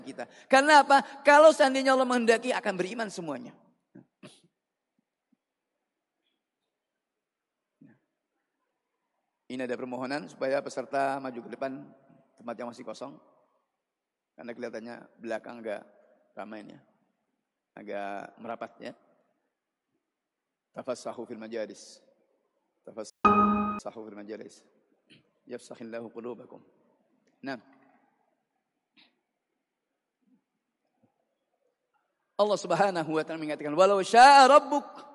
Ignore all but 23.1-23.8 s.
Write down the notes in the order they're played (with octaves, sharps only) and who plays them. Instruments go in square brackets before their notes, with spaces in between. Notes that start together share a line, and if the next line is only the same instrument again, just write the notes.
[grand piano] G#3 D#6